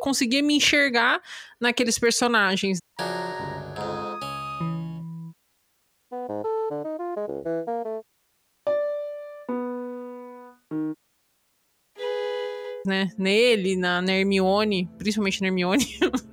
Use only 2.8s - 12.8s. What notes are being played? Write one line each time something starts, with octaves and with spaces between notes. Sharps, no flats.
F#2 C#3 F3 D4 A#5 G#6
G1 C#2
F2 G#2 D#6
C#2 C#4
E3
B3
G#2
A4
D3
D#4
F4
G#3
C#2
E3
A#3
A3
D5
B3
D#3
G#4 B4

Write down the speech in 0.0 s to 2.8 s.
conseguia me enxergar naqueles personagens,